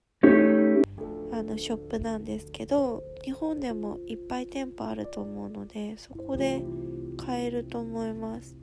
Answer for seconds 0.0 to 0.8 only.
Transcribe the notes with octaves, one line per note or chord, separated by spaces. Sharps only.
A3 C#4 D#4 G4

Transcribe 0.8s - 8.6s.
あのショップなんですけど日本でもいっぱい店舗あると思うのでそこで買えると思います。